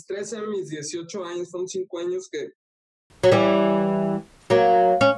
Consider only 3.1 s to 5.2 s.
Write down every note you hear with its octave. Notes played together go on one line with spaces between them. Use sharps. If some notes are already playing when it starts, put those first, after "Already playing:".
F#3
E3 G3
F#3 A#3
C#4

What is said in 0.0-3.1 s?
13, mis 18 años, fueron 5 años que